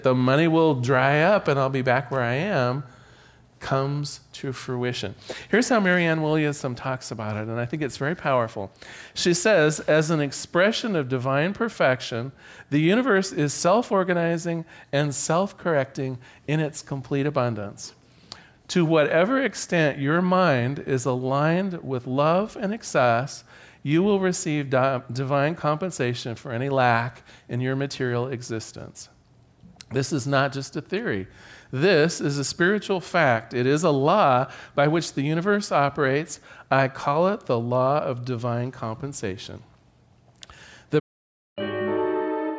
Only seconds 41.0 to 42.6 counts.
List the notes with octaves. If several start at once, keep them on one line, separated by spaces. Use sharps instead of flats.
G#2 F#4 G4 D5
D#4 A4